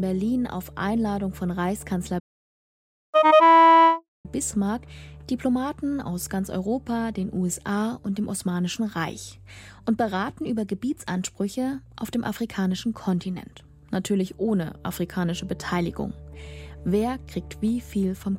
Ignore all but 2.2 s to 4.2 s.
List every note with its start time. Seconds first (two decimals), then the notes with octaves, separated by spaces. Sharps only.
3.15 D#5
3.24 D#4
3.32 D#5
3.41 E4